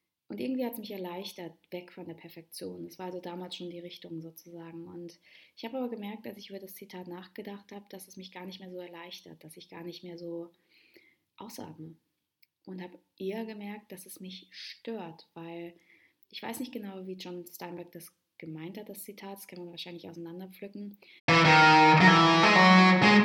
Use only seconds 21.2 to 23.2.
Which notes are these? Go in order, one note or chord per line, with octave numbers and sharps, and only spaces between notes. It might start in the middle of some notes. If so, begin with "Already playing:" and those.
E3
D#3
F#3
E3
G#3
F#3
G#3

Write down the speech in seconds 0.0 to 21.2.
und irgendwie hat es mich erleichtert, weg von der Perfektion. Es war also damals schon die Richtung sozusagen. Und ich habe aber gemerkt, als ich über das Zitat nachgedacht habe, dass es mich gar nicht mehr so erleichtert, dass ich gar nicht mehr so ausatme. Und habe eher gemerkt, dass es mich stört, weil ich weiß nicht genau, wie John Steinbeck das gemeint hat, das Zitat, das kann man wahrscheinlich auseinanderpflücken.